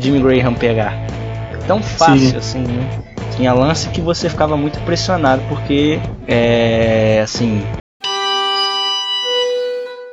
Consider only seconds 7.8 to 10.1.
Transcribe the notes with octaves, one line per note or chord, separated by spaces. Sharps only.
G4 B5
B4